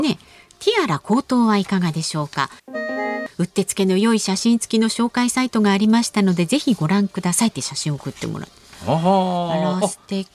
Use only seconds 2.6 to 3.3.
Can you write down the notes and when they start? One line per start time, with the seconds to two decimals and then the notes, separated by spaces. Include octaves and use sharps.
2.68 C4
2.74 A#3 D#5
2.89 C4
2.97 G#4
3.05 A#3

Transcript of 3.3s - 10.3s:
うってつけの良い写真付きの紹介サイトがありましたのでぜひご覧くださいって写真を送ってもらってあら素敵。